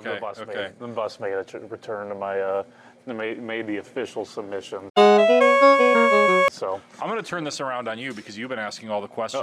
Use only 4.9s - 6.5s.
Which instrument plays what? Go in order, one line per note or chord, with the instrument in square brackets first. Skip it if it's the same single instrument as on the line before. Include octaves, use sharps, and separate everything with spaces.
[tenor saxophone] G#3 [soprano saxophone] F#5
[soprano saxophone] E5
[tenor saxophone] B3
[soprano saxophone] C#5
[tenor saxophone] C#4
B3
A#3
G#3
F#3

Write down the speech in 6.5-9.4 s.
So I'm going to turn this around on you because you've been asking all the questions.